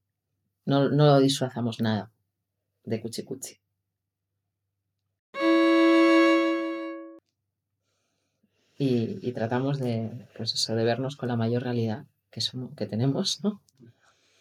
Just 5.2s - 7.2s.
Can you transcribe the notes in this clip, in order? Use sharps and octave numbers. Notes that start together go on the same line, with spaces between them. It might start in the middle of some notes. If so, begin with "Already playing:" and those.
E4 C#5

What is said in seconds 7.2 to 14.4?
Y, tratamos de, pues de vernos con la mayor realidad que, somos, que tenemos, ¿no?